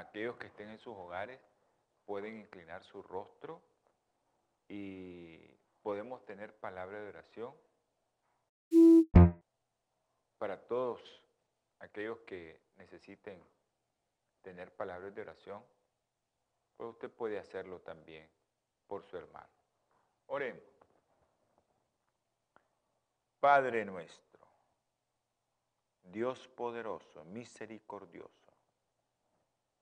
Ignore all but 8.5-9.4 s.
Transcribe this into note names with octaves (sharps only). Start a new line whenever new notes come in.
E4
F2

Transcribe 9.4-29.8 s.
para todos aquellos que necesiten tener palabras de oración, pues usted puede hacerlo también por su hermano. Oremos. Padre nuestro, Dios poderoso, misericordioso.